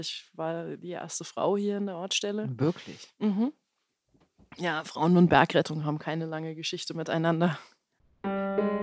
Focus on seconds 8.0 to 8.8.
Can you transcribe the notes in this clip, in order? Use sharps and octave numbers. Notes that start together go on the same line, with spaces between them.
G3
G#3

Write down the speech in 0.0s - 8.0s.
Ich war die erste Frau hier in der Ortsstelle. Wirklich? Mhm. Ja, Frauen und Bergrettung haben keine lange Geschichte miteinander.